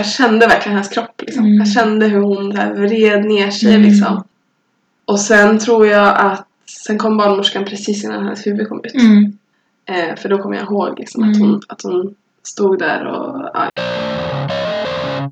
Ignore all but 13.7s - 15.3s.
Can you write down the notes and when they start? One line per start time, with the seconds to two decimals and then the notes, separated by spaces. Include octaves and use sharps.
13.78 F3 C5 D5
13.96 A3
14.14 E2
14.32 C#3
14.49 F3 C#5 D#5
14.67 A3
14.85 E2 C5 D5
15.03 C#3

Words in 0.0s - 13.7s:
jag kände verkligen hennes kropp liksom. Mm. Jag kände hur hon där vred ner sig Mm. liksom. Och sen tror jag att, sen kom barnmorskan precis innan hennes huvud kom ut. mm, Eh, för då kommer jag ihåg liksom, att, Mm. hon, att hon stod där och, ja,